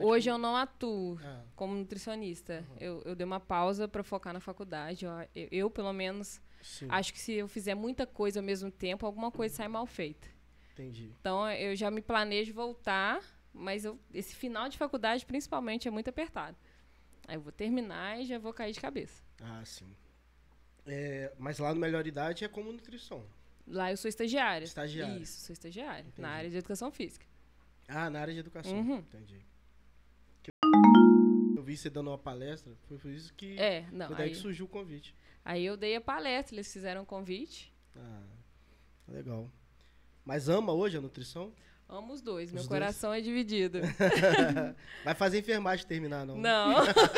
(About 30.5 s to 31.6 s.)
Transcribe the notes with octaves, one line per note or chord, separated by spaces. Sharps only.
D#4
G#3
A#3
F4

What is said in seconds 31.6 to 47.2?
eu vi você dando uma palestra, foi por isso que é, não, foi daí aí, que surgiu o convite. Aí eu dei a palestra, eles fizeram um convite. Ah, legal. Mas ama hoje a nutrição? Amo os dois, os meu dois? coração é dividido. Vai fazer enfermagem terminar, não? Não.